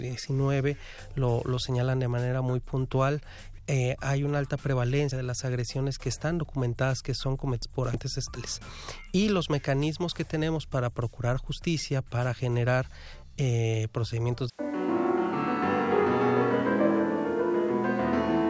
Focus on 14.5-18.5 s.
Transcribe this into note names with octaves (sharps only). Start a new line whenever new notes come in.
B3 D4
F#3
A2 F4
A2 F#4
F#3
D3
B3
G2
A#3
F#3 G#4
B2 G#4
B2 G#4
C#4 A#4
G#3 B4
E4 C5
E3 D5
D4 A4
A3
F4 A#4
F3 B4
G#3
B2
B3 C5
E2
A3
E3